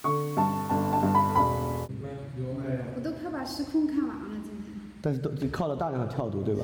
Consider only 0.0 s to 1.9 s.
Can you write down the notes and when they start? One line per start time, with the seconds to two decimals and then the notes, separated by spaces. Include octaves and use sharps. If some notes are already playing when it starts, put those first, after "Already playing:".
0.04 D3 C#6
0.37 G2 A5
0.69 G1 A5
0.93 A5
1.03 G2
1.15 B5
1.35 E1 B5